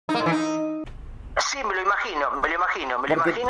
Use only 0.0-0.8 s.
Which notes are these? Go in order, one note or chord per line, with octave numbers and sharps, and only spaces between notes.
D#4
A#3
A2
E3
D#4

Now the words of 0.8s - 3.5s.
Sí, me lo imagino, me lo imagino, me lo imagino.